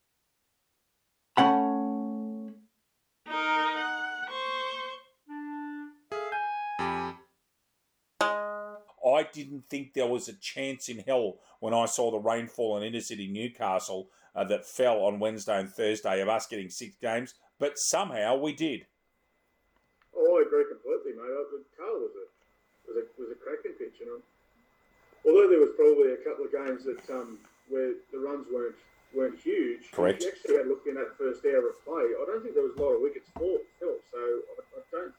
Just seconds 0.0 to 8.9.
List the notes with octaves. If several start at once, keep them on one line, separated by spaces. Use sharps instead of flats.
A3 C#4 F#5 B5
D#4 A#4
F#5
C5 C#6
D4
G#4 A4 E5 F5
G#5 G6
F2 G4 B5
G#3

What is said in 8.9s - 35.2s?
I didn't think there was a chance in hell when I saw the rainfall in inner city Newcastle uh, that fell on Wednesday and Thursday of us getting six games, but somehow we did. Oh, I agree completely, mate. Carl was a was a was a cracking pitch, you know. Although there was probably a couple of games that um, where the runs weren't weren't huge. Correct. You actually had looked in that first hour of play. I don't think there was a lot of wickets fall, fell, so I, I don't